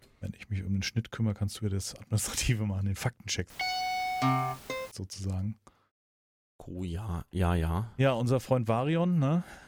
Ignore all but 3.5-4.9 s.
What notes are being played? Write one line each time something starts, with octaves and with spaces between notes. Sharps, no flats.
F#5
C3
C5